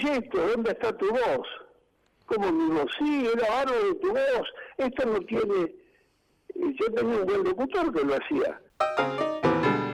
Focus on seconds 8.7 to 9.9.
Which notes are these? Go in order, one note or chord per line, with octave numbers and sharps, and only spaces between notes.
D#5 G5 E6
C#3 C4 G#4 F5 A#5 D#6
D#4 D5
A1 D#2 E3 B3 C4 D6
B2 D3 G3 G#3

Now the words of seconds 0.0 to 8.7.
esto? ¿Dónde está tu voz? Como mi voz, sí, era algo de tu voz. Esto no tiene... Yo tenía un buen locutor que lo hacía,